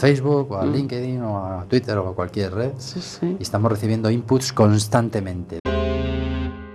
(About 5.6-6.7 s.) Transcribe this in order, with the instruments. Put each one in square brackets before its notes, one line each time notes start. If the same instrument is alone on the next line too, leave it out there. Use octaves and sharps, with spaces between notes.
[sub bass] D#2 [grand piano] G#3 G4 C5 [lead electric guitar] C4 E5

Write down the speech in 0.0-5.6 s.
Facebook o a Mm. LinkedIn o a Twitter o a cualquier red Sí, sí. y estamos recibiendo inputs constantemente.